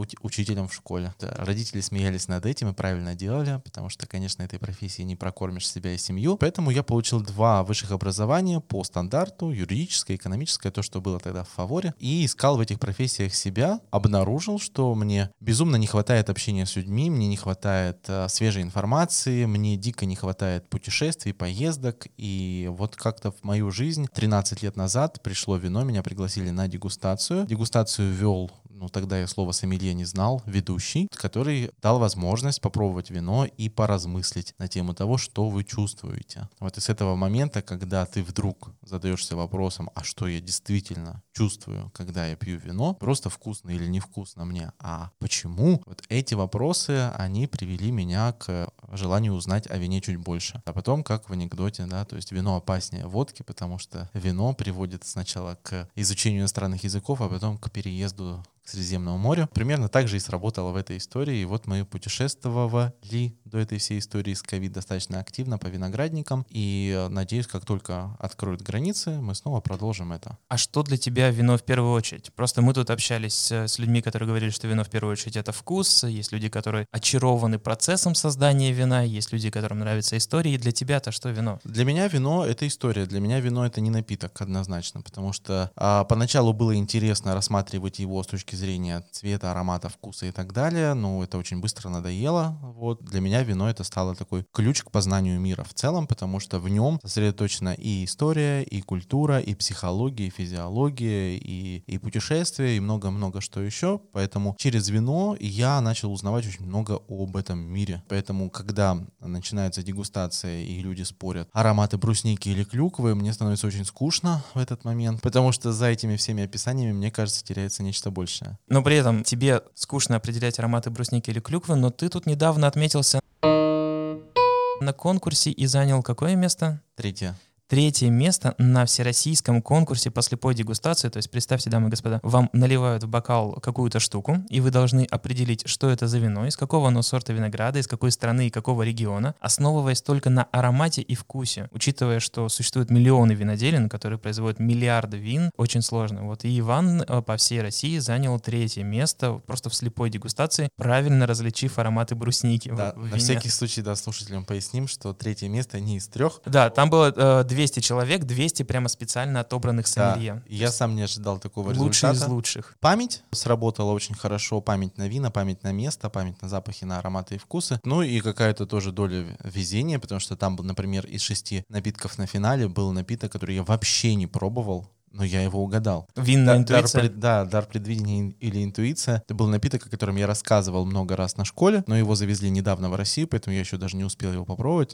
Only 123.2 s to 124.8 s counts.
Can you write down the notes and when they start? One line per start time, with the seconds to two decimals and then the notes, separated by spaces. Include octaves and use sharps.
123.43 D#3
124.36 B4